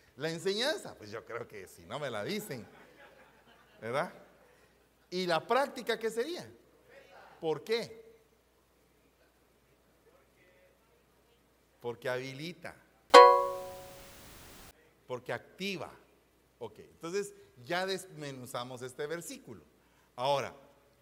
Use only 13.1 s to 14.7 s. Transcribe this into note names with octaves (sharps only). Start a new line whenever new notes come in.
F#4 B4 C#5 C6